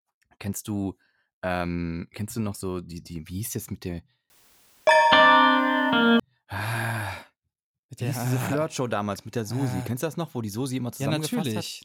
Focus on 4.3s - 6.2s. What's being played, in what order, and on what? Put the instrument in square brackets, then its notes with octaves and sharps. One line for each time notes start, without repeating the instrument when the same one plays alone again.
[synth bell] D#5 A#5 A6
[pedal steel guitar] C4 D4 D5
A#3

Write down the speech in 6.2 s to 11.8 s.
ah, Mit wie der- hieß diese Flirtshow damals mit der Susi? Ah. Kennst du das noch, wo die Susi immer Ja, zusammengefasst natürlich.